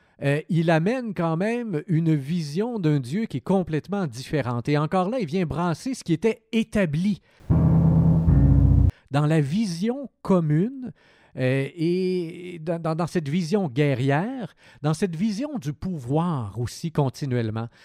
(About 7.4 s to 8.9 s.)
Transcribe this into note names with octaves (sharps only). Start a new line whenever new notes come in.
E2 C3 D#3 E3
B1 F#2 C#3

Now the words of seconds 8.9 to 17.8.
dans la vision commune euh, et dans, cette vision guerrière, dans cette vision du pouvoir aussi continuellement.